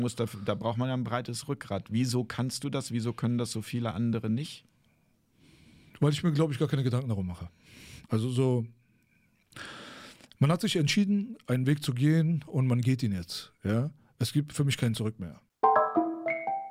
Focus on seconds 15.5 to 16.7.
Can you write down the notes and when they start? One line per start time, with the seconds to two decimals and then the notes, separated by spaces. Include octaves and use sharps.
15.63 A4 F#5 G5 A#5 C6
15.76 D#5 B5 C6 D6 E6 G#6
15.95 E4 F5 D#6
16.26 E5 C7 C#7
16.47 G5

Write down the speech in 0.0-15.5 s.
muss, da, da braucht man ja ein breites Rückgrat. Wieso kannst du das? Wieso können das so viele andere nicht? Weil ich mir, glaube ich, gar keine Gedanken darum mache. Also so, man hat sich entschieden, einen Weg zu gehen und man geht ihn jetzt. Ja? Es gibt für mich keinen Zurück mehr.